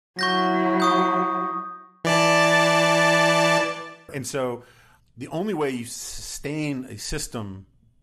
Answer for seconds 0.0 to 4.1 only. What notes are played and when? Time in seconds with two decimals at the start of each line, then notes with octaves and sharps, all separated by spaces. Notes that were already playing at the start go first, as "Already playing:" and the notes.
0.19 F#3 E4 C#6 G6 A#6
0.80 C#6 D#6 G6
2.04 E3 D5 A5